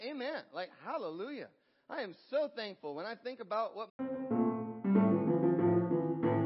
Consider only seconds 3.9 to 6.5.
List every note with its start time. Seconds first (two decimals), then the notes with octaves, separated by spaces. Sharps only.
3.99 C4
4.14 C4
4.30 A#2 A3
4.84 G3
4.95 A2 A3
5.11 E3
5.27 E3 F3
5.43 F3
5.58 A2 F3
5.91 E3
6.23 A2 E3